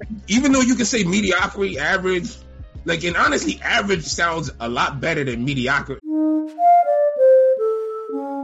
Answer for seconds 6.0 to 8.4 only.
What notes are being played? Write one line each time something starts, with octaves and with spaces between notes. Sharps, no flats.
D#4
F5
D5
C5
A4
C#4